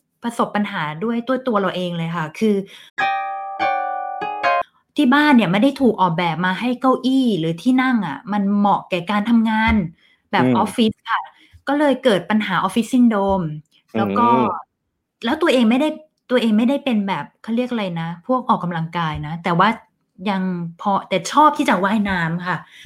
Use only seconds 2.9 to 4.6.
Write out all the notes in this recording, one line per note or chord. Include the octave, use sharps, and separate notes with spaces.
D5 G5 D#6 G#6 A#6
C#5 D5 F#5 G5
G#4
C#5 D#5 F5 C6 G6 G#6